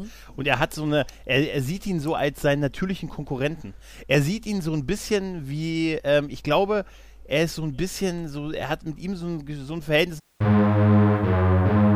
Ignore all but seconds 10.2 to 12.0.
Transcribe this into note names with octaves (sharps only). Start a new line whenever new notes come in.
G#2
F#2
G#2